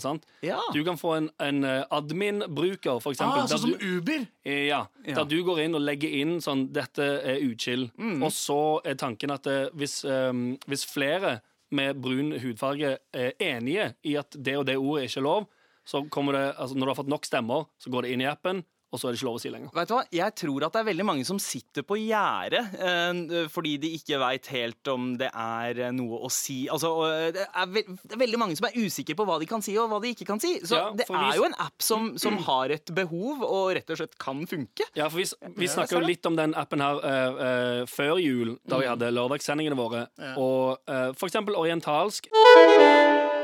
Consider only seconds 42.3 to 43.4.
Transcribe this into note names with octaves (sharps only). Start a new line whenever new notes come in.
A4
B4
E4
G#4
D4